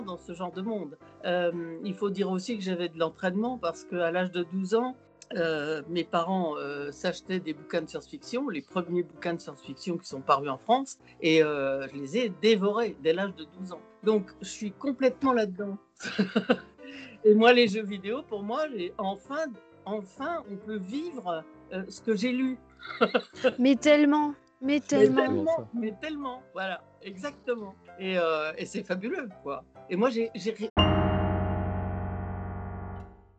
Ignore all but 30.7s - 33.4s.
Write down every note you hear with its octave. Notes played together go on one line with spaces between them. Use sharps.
F#1 C2 D#4 C6 F7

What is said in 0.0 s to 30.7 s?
dans ce genre de monde. Euh, il faut dire aussi que j'avais de l'entraînement parce qu'à l'âge de 12 ans, euh, mes parents euh, s'achetaient des bouquins de science-fiction, les premiers bouquins de science-fiction qui sont parus en France, et euh, je les ai dévorés dès l'âge de 12 ans. Donc je suis complètement là-dedans. et moi, les jeux vidéo, pour moi, enfin, enfin, on peut vivre ce que j'ai lu. Mais tellement. Mais Mais tellement. mais tellement, voilà, exactement. Et, euh, et c'est fabuleux, quoi. Et moi, j'ai- j'ai